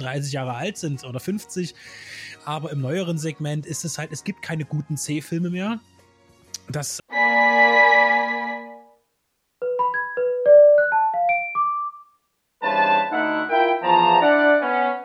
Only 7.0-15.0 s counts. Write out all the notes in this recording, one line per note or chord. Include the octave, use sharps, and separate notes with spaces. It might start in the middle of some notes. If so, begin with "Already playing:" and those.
A#3 D5 G#5 B5 B6
B4
B5
G#6
B4
D5
F#6
A5
F5
D7
D6
E2 G2 C#4 B4 C5 A5
D2 A3 D#4 E4 E5 F#5
E4 F4 A#4 E5 G5
E2 F3 A5 A#5
D4 E4 D5 F#5
B3 C#4